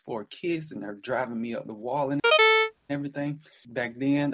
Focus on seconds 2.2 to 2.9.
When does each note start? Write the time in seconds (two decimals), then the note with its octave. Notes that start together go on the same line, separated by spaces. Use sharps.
2.24 A#4
2.31 D#5
2.38 A4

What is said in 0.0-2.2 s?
four kids and they're driving me up the wall and